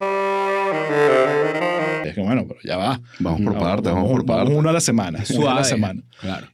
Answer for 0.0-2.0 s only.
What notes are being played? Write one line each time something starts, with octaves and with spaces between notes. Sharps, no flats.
G3
D#3
D3
C3
D3
D#3
D#3
F3
D#3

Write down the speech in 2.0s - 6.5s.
Y es que bueno, pero ya va. Vamos por No, partes, vamos por partes. uno a la semana. uno a la Suave. semana. Claro.